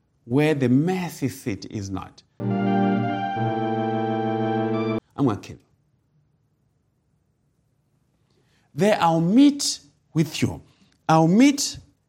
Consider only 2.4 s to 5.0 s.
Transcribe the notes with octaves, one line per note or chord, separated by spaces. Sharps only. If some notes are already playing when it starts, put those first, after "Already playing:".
Already playing: A#2 G3 D4
F5
G5
F5
F5
G5
A#2 A3 E4
G5
D6